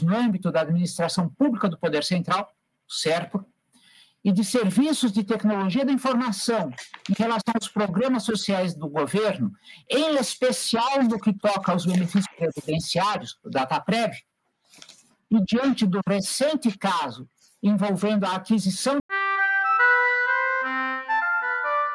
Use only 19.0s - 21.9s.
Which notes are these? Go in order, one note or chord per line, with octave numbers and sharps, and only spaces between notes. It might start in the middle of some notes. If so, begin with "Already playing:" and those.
G4
G5
E6
B4
C5
C4
A5
F5
B4
D5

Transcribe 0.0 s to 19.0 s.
no âmbito da administração pública do Poder Central, SERPO, e de serviços de tecnologia da informação em relação aos programas sociais do governo, em especial no que toca aos benefícios previdenciários, o DataPrev, e diante do recente caso envolvendo a aquisição